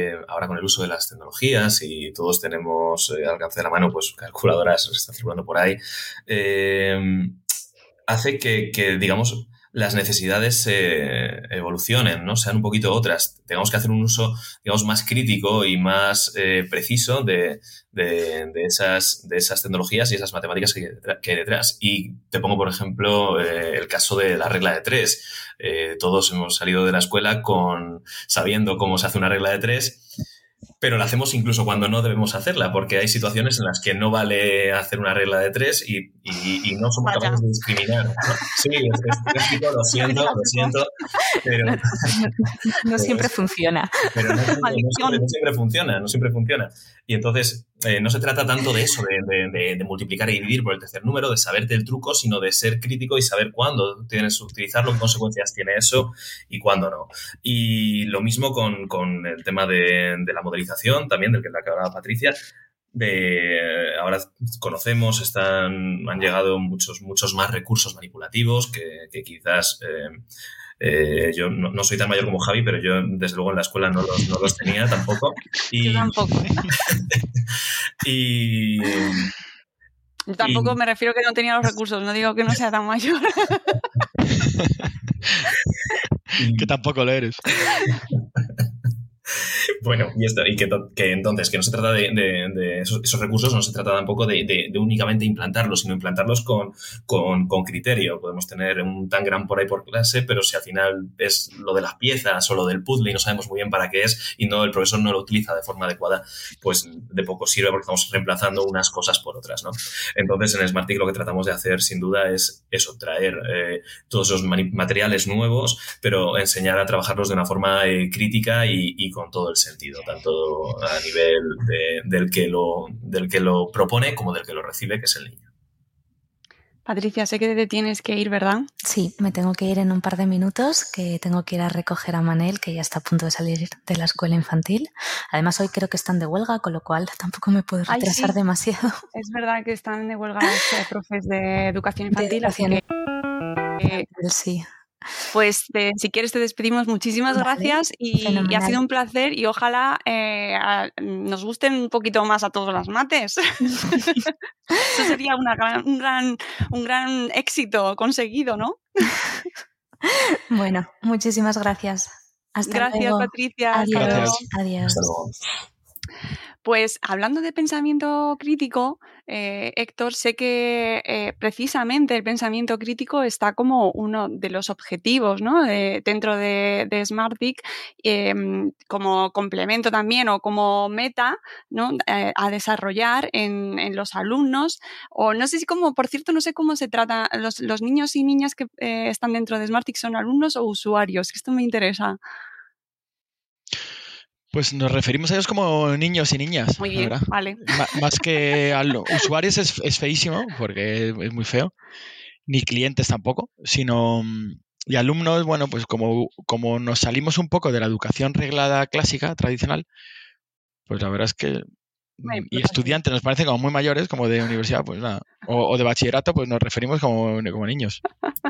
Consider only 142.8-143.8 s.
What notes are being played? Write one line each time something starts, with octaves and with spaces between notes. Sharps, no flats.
E4
C#4
C#4
E3
E3 G4 B4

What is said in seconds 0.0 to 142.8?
ahora con el uso de las tecnologías y todos tenemos al alcance de la mano pues calculadoras, se están circulando por ahí, hace que, que, digamos, las necesidades eh, evolucionen, ¿no? Sean un poquito otras. Tengamos que hacer un uso, digamos, más crítico y más eh, preciso de, de, esas, de esas tecnologías y esas matemáticas que, hay detrás. Y te pongo, por ejemplo, eh, el caso de la regla de tres. todos hemos salido de la escuela con sabiendo cómo se hace una regla de tres pero la hacemos incluso cuando no debemos hacerla, porque hay situaciones en las que no vale hacer una regla de tres y, y- y no somos Vaya. capaces de discriminar. ¿no? Sí, es, es trágico, lo siento, lo siento, pero, No siempre funciona. pero no, siempre- no siempre, no siempre funciona, no siempre funciona. Y entonces eh, no se trata tanto de eso, de, de- de- de multiplicar y dividir por el tercer número, de saberte el truco, sino de ser crítico y saber cuándo tienes que utilizarlo, qué consecuencias tiene eso y cuándo no. Y lo mismo con, con el tema de la modelización, también del que la que hablaba Patricia. De, ahora conocemos, están, han llegado muchos, muchos más recursos manipulativos que, que quizás eh, eh, yo no, no soy tan mayor como Javi, pero yo desde luego en la escuela no los, no los tenía tampoco. Y, Yo tampoco. y Yo tampoco Y- me refiero que no tenía los recursos, no digo que no sea tan mayor. Que tampoco lo eres. Bueno, y, esto, y que, to- que entonces, que no se trata de, de- de esos, recursos, no se trata tampoco de, únicamente implantarlos, sino implantarlos con, con, criterio. Podemos tener un tan gran por ahí por clase, pero si al final es lo de las piezas o lo del puzzle y no sabemos muy bien para qué es y no el profesor no lo utiliza de forma adecuada, pues de poco sirve porque estamos reemplazando unas cosas por otras, ¿no? Entonces, en Smartick lo que tratamos de hacer, sin duda, es eso, traer eh, todos esos materiales nuevos, pero enseñar a trabajarlos de una forma eh, crítica y, y con todo el sentido, tanto a nivel de- del, que lo, del que lo propone como del que lo recibe, que es el niño. Patricia, sé que te tienes que ir, ¿verdad? Sí, me tengo que ir en un par de minutos, que tengo que ir a recoger a Manel, que ya está a punto de salir de la escuela infantil. Además, hoy creo que están de huelga, con lo cual tampoco me puedo Ay, retrasar sí. demasiado. Es verdad que están de huelga los eh, profes de educación De infantil, así educación